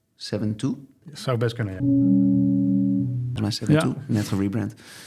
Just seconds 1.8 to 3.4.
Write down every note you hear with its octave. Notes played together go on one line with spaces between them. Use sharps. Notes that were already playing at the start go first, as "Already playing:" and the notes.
Already playing: B2 C#4
G3
B2
G3
B2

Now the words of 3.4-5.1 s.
Volgens mij 7 ja. net gerebrand.